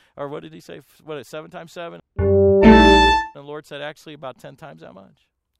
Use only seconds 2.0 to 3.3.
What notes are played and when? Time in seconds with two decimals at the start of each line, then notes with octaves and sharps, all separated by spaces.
2.19 F#2 G3
2.63 A#1 A3 D#4 E4 A5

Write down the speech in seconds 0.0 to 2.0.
Or what did he say? What is 7 times 7?